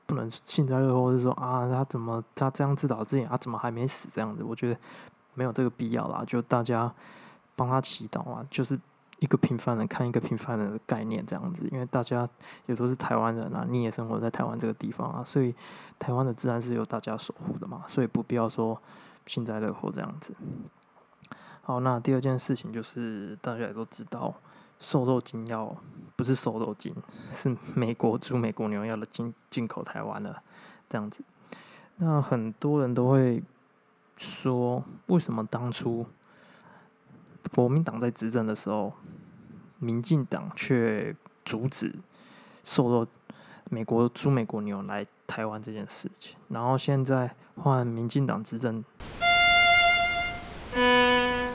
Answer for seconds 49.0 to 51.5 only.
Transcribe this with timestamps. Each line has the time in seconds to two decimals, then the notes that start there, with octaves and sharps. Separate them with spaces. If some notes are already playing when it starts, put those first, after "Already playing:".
49.22 F5
50.74 B3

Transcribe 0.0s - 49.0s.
不能幸灾乐祸，是说啊，他怎么他这样自导自演，他怎么还没死这样子？我觉得没有这个必要啦。就大家帮他祈祷啊，就是一个平凡人看一个平凡人的概念这样子。因为大家也都是台湾人啊，你也生活在台湾这个地方啊，所以台湾的自然是由大家守护的嘛，所以不必要说幸灾乐祸这样子。好，那第二件事情就是大家也都知道。瘦肉精要不是瘦肉精，是美国猪、美国牛要的进进口台湾了这样子。那很多人都会说，为什么当初国民党在执政的时候，民进党却阻止瘦肉美国猪、美国牛来台湾这件事情？然后现在换民进党执政